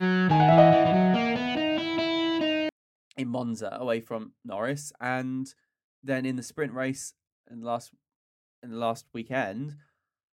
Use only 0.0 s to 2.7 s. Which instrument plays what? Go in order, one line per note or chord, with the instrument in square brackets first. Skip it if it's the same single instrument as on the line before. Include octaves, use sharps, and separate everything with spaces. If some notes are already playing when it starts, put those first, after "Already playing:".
Already playing: [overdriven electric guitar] F#3
[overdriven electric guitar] D#3 [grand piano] G#5
[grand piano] F#5
[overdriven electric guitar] E3 [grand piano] E5
[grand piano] D#5 F#5
[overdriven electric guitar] E3
E3
F#3
A#3
B3
D#4
E4
E4
D#4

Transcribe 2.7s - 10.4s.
in Monza away from Norris, and then in the sprint race in the last in the last weekend,